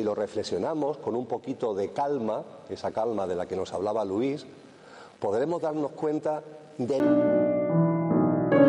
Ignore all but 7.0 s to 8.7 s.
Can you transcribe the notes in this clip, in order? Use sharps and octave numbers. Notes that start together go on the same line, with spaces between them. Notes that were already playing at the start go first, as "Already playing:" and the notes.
Already playing: B1 D4 D5
B1
E3
B1
D3 C#4 C#5